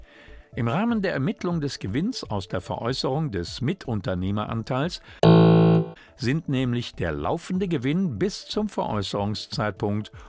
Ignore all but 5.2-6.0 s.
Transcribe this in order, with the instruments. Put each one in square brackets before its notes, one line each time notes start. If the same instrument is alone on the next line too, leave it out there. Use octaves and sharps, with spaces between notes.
[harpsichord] A1